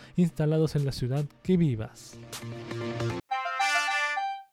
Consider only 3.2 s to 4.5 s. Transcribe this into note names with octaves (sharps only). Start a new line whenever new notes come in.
C4 G5
F5
D4 G5
F5
D4 G5
G5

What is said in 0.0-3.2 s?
instalados en la ciudad que vivas.